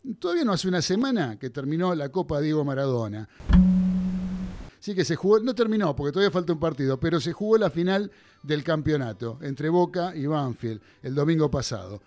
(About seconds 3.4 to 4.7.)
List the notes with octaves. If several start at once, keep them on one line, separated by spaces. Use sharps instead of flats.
F#3 G3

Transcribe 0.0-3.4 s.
todavía no hace una semana que terminó la Copa Diego Maradona.